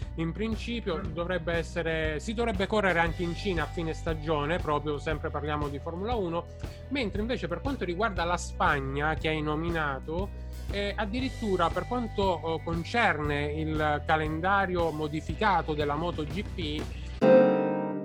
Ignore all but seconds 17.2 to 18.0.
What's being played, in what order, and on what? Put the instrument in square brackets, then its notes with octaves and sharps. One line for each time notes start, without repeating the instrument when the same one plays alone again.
[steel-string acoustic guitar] D3 G3 A#3 C4 D#4